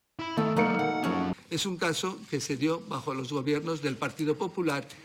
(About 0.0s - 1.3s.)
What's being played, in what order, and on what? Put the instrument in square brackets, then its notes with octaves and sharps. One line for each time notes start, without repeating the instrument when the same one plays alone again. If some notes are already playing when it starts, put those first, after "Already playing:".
[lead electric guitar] E4 B5
[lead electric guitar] D#3 [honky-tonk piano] A3 [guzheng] A4
[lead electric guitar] F#3 G#3 [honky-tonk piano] A#3 A#4 C#7 [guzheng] D#4 F#4 D5
[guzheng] B2 [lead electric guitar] F#5
[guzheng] F2 G#4 C#5 [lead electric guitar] F#3 C#4